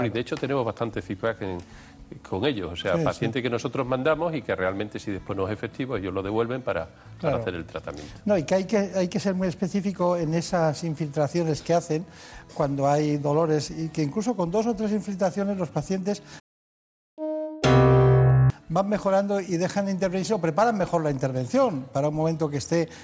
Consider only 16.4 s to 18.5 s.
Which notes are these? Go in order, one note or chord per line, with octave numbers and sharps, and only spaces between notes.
D#4
C2 F2 B2 G4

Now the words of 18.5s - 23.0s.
van mejorando y dejan de intervenir o preparan mejor la intervención para un momento que esté